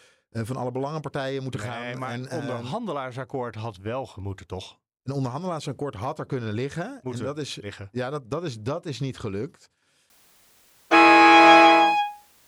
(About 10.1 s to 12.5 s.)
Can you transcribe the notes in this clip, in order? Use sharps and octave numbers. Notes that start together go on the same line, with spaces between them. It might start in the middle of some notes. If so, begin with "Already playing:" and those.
D#3 G#3 E4 G#5